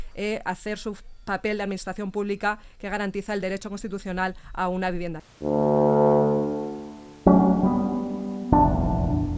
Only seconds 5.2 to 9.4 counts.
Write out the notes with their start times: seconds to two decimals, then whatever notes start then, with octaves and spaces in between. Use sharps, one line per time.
5.42 D2
7.26 F#3 A3 C#4 D4
7.63 G3 B3
8.52 F1 A#1 E2 D4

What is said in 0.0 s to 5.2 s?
eh, hacer su papel de administración pública que garantiza el derecho constitucional a una vivienda